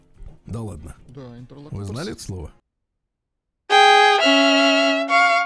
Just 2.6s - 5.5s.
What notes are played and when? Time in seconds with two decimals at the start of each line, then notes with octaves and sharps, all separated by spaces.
3.70 G#4 G5
4.21 C#4 E5 F6
5.09 F5 C#6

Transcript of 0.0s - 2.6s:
Да ладно. Да, интерлокутор. Вы знали это слово?